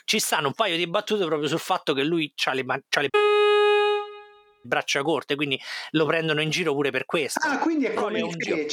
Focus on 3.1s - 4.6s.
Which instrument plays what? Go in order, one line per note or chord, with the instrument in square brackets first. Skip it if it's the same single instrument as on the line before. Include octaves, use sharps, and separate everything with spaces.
[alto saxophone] G#4